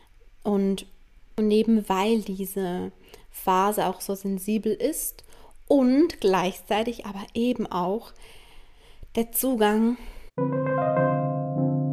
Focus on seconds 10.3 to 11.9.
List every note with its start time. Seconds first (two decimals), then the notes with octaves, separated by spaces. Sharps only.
10.37 D3 F3 C4 B4
10.53 C5
10.66 C5
10.78 F5
10.82 D#5
10.96 D3 F3 C4 C5
11.56 D3 F3 C4